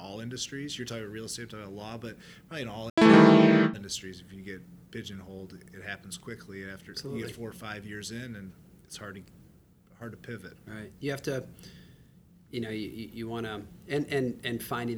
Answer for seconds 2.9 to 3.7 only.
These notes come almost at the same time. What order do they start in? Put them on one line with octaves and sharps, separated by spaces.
E4 A3 E3 G3 D#3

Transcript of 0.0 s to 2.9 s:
all industries. You're talking about real estate, talking about law, but probably in all